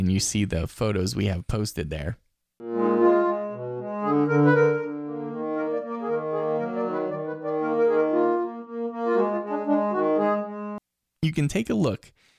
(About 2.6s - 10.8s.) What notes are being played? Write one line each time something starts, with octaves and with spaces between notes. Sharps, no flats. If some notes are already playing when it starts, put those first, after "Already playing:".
Already playing: A#2
G#3
D#4
G#3 F4
G#3
B2
G#3
D3 G#4
D3 A#4
B4
D3 A#4
D3
A#3
D#3
A#3 A#4
D5
A#3
D5
G#4
D#3 A#4
A#3 G#4
F#3 A#4
D5
D#3
B4
D#3 D5
B4
D#3
D5
A#3 A#4
A#4
D#3 G#4
A#4
A#3 F4
A#3
A#3
A#3
F4
G#3 F#4
F4
G#3
D4
G#3 D4
D#3 F#4
G#3 G#4
G#3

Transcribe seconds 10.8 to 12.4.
you can take a look